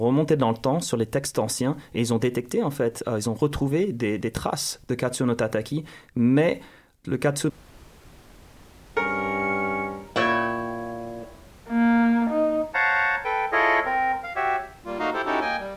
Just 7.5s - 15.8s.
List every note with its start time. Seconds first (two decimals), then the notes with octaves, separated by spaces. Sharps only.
8.97 G2 C#4 A#4 C#7
10.16 A#2 E4 C#5 G5
11.69 A#3
12.30 D#4
12.74 C5 C#5 F5 F#5 A5 A#5
13.25 A4 B4 G5
13.52 E4 F4 G#4 A4 C#5 D#5
13.85 C4 A#4
14.24 F5
14.36 F#4 G4 C#5 E5
14.86 G3 A#3 F4
14.99 A3 A#3 D#4 F#4 D#5 F5
15.14 E4 G4 A4 C5
15.26 C#4 D#4 E4 F#4 G4 A4
15.41 A#3 D#5 G5 G#5
15.59 G3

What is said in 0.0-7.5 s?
remonté dans le temps sur les textes anciens et ils ont détecté, en fait, euh, ils ont retrouvé des, traces de Katsu no Tataki, mais le Katsu